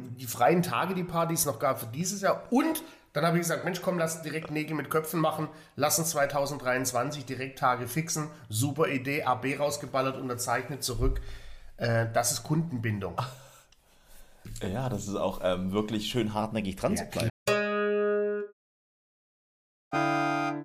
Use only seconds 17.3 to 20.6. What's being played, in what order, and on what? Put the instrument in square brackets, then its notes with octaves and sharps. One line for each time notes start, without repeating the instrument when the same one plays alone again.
[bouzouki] G#3
[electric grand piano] D3 D4 E4 [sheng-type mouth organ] F5 G5 D#6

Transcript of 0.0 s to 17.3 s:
die freien Tage, die Partys noch gab für dieses Jahr und dann habe ich gesagt, Mensch, komm, lass direkt Nägel mit Köpfen machen. Lass uns 2023 direkt Tage fixen. Super Idee, AB rausgeballert, unterzeichnet, zurück. Äh, das ist Kundenbindung. Ja, das ist auch ähm, wirklich schön hartnäckig dran ja, zu bleiben.